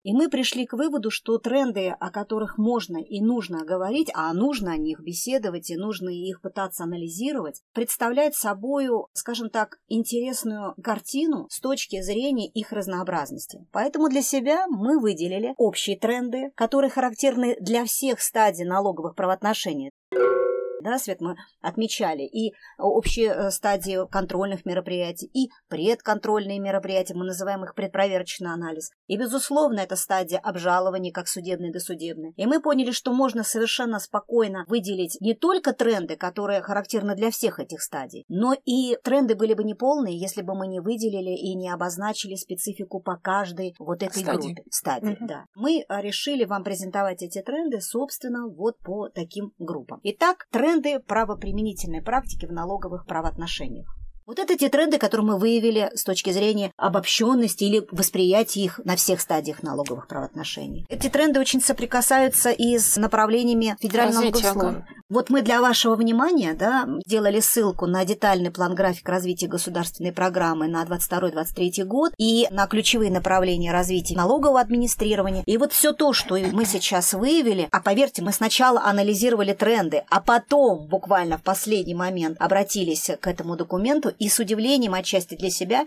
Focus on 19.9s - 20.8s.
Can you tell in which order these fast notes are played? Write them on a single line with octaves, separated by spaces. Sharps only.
F#4 C5 B4 G4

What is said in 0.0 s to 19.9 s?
И мы пришли к выводу, что тренды, о которых можно и нужно говорить, а нужно о них беседовать и нужно их пытаться анализировать, представляет собою, скажем так, интересную картину с точки зрения их разнообразности. Поэтому для себя мы выделили общие тренды, которые характерны для всех стадий налоговых правоотношений.